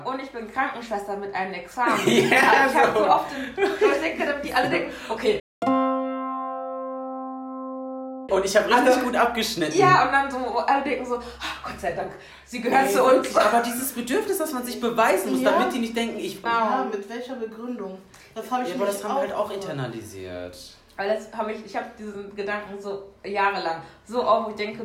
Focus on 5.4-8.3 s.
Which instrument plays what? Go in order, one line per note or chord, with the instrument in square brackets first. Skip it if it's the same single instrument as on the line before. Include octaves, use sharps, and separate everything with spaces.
[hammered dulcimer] C4 F5